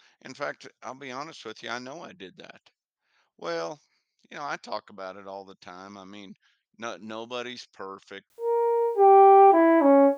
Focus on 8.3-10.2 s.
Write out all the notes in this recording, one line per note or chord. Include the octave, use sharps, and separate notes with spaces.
A#4
G4
E4
C#4